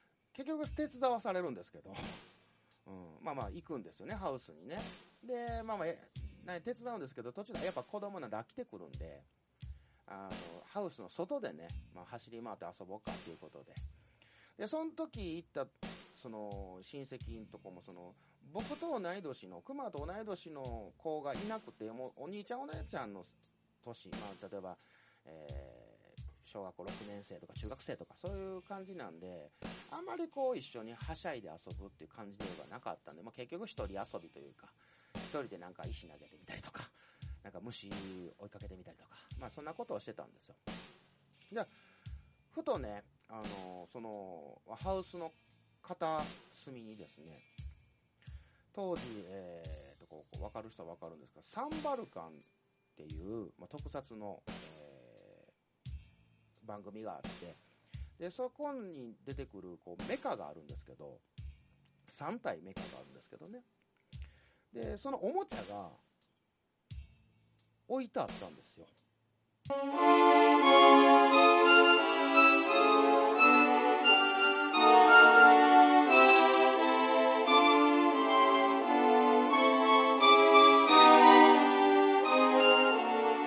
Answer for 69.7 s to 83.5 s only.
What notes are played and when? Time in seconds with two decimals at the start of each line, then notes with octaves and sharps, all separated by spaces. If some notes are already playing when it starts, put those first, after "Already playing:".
Already playing: C#4
69.95 D4 F4 A4
70.63 C#4 F4 G#4 C#6
71.31 C#4 F4 A4 D#6
71.65 F6
72.00 C#4 E4 G4
72.35 E6
72.68 A3 C#4 F4 G#4 D#6
73.37 B3 D4 F#4 A4 E6
74.05 D4 G4 F6
74.39 F6
74.73 A#3 D#4 F#4 A4 D#6
75.08 F6
75.41 D4 F#4 A4
76.10 C4 E4 G4 E6
76.79 C4 E4 A4
77.46 D4 F4 A4 D6
78.15 A3 C#4 E4 G4 C6
78.83 B3 D4 F4 A4
79.51 C4 E4 A4 C#6
79.85 C#6
80.20 C#4 E4 G#4 D6
80.54 D6
80.88 B3 D#4 G4 D#6
81.22 B5
81.56 D4 G4
82.24 C4 D#4 G#4 D#6
82.58 F6
82.92 A#3 D4 F#4 A4